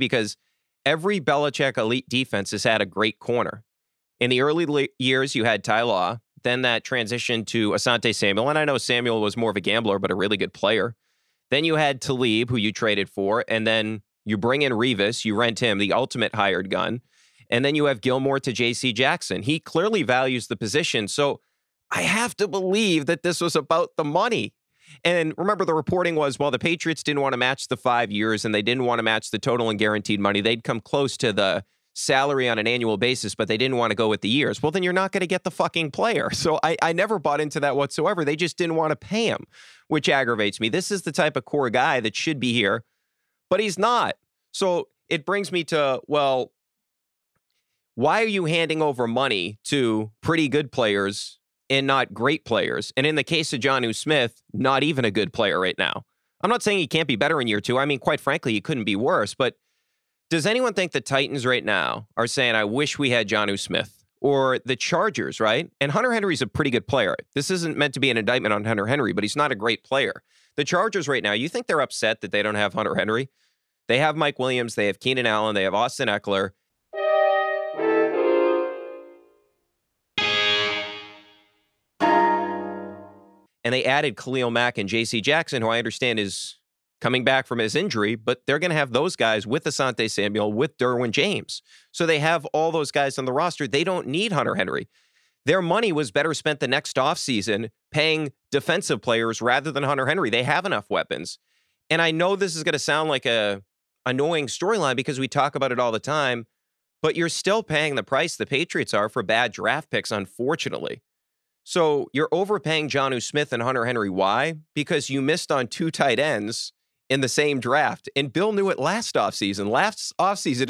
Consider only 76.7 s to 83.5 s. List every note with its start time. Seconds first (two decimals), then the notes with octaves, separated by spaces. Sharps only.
76.93 G4 D5 D#5
77.74 B2 D#3 E4 G4 A4
78.10 D4 F4 F#4 G#4 A#4 C5
80.18 D#4 G#4
82.00 G2 G#3 D#4 F4 G#4 A#5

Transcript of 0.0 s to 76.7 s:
because every Belichick elite defense has had a great corner. In the early years, you had Ty Law, then that transition to Asante Samuel. And I know Samuel was more of a gambler, but a really good player. Then you had Talib, who you traded for, and then you bring in Revis, you rent him, the ultimate hired gun. And then you have Gilmore to JC Jackson. He clearly values the position. So I have to believe that this was about the money. And remember, the reporting was well, the Patriots didn't want to match the five years and they didn't want to match the total and guaranteed money. They'd come close to the salary on an annual basis, but they didn't want to go with the years. Well, then you're not going to get the fucking player. So I, I never bought into that whatsoever. They just didn't want to pay him, which aggravates me. This is the type of core guy that should be here, but he's not. So it brings me to, well, why are you handing over money to pretty good players and not great players? And in the case of Jonnu Smith, not even a good player right now. I'm not saying he can't be better in year two. I mean, quite frankly, he couldn't be worse. But does anyone think the Titans right now are saying, I wish we had Jonnu Smith? Or the Chargers, right? And Hunter Henry's a pretty good player. This isn't meant to be an indictment on Hunter Henry, but he's not a great player. The Chargers right now, you think they're upset that they don't have Hunter Henry? They have Mike Williams, they have Keenan Allen, they have Austin Ekeler,